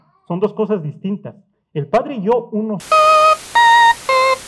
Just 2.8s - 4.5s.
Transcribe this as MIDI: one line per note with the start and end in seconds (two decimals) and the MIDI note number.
2.92 3.33 75
3.55 3.91 82
4.09 4.34 72